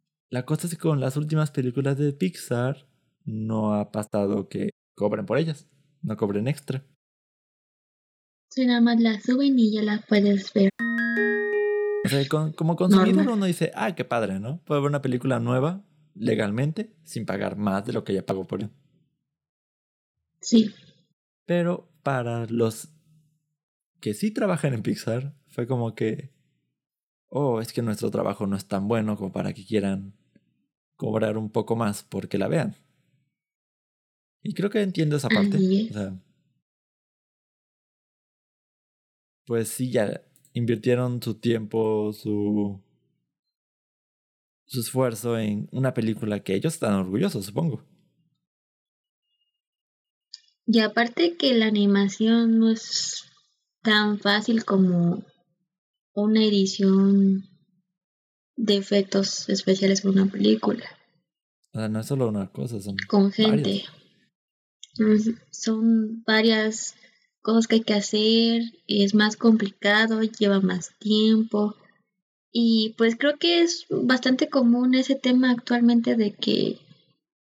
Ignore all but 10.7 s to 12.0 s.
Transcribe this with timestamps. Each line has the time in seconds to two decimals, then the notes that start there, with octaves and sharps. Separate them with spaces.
10.79 A#3 A#6
10.98 G#6
11.16 G#4 A#6
11.53 G#4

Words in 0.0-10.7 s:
la cosa es que con las últimas películas de Pixar no ha pasado que cobren por ellas, no cobren extra. Si nada más la suben y ya la puedes ver.